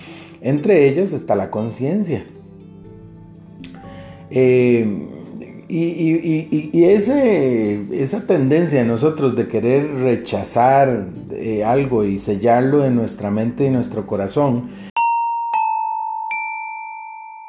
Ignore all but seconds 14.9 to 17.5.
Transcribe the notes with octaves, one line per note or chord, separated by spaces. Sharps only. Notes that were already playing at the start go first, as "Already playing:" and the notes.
A#5
A5
D7